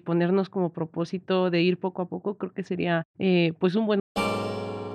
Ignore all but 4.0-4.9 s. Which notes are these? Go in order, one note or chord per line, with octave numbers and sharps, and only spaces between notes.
B1 G#2 C#4 A4 A#4 D6